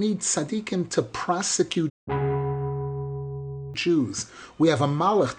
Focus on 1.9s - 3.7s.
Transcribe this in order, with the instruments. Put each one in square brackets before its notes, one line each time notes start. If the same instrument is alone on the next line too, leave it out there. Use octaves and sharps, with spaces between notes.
[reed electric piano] D2 C#3 G#4 F#5 B5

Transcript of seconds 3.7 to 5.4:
Jews. We have a malach